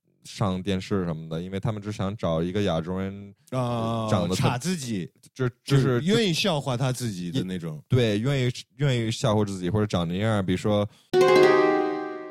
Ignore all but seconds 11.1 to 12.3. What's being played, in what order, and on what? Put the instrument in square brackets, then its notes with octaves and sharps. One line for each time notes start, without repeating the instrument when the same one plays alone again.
[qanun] F#4
C5
G#4
D#4
G4